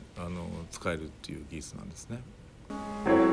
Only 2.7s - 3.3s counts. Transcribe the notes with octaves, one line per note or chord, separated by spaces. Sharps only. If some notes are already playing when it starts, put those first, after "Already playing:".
Already playing: G#3 C#4
F#3 C4 E4 A4 C#5